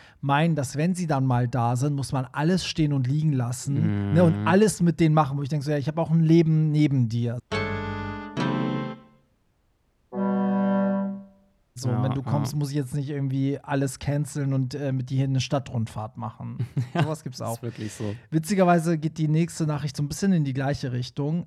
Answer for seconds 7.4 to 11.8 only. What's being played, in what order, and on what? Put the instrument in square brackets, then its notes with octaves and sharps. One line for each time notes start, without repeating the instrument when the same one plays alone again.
[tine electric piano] G#1 G2 [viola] G#3 D4 [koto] A3 C#5 A5
[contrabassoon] B1 [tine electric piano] C#3 [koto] E3 G3 [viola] A3 C4
[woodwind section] B2 G3